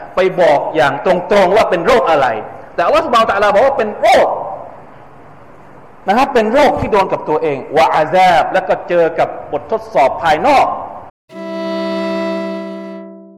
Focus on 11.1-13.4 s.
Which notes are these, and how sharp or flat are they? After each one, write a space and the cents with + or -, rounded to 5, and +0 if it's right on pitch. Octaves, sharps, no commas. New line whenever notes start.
G3 -15 E4 +0